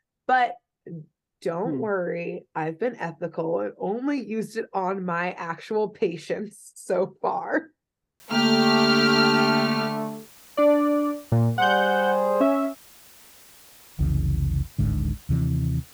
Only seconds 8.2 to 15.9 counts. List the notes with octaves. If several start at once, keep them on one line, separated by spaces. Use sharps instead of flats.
D3 A3 A#3 G4 F6
D4 D5
A#2
G3 G#4 C5 F#5 G6
C#4 E5
F1 C2 C#3 E3
D1 G#1 G#2 D3
D#2 C3 E3